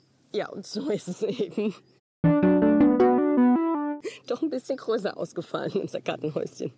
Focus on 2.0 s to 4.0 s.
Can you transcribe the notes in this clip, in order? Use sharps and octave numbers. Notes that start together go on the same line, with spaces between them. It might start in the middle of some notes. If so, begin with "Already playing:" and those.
E3 D4
F#3 D4
A3 D4
B3 D4
B3 F#4
D4
B3
E4
D4